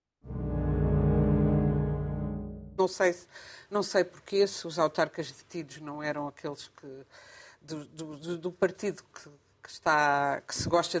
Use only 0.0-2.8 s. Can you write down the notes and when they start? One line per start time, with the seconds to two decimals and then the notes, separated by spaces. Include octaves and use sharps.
0.26 B1 F#2 D3 D#3 G#3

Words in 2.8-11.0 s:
Não sei, não sei porquê, se os autarcas detidos não eram aqueles que... do, do, do partido que, que, está, que se gosta